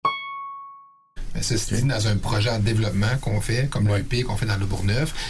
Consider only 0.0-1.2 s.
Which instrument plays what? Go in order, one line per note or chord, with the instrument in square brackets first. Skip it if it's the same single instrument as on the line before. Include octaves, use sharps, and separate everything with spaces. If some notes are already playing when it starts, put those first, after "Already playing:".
[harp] C#6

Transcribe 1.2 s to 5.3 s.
Mais ceci dit, dans un projet en développement qu'on fait, comme l'UP qu'on fait dans le Bourgneuf,